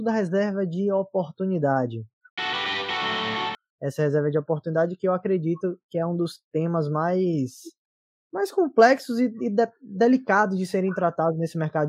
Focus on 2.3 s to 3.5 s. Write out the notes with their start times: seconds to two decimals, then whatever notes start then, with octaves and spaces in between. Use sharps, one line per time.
2.38 F#4 A4
2.54 G4 B4
2.66 G4 B4
2.89 F#4 A4
3.01 A2 F#3 A3